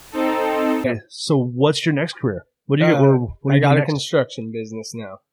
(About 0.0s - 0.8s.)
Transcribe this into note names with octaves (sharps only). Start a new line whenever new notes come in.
C4 D#4 A4